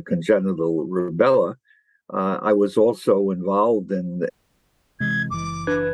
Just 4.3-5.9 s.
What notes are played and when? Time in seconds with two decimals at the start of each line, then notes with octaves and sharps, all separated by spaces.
5.00 C3 E3 G#3 G#6
5.30 F#1 E3 D6
5.67 D4 B4 F#6 G#6